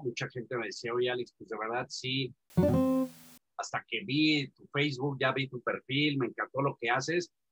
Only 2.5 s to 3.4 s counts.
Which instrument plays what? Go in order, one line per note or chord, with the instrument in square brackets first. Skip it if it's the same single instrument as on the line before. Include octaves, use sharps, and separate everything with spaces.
[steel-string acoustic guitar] F#3
D4
B2
C4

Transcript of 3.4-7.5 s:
hasta que vi tu Facebook, ya vi tu perfil, me encantó lo que haces,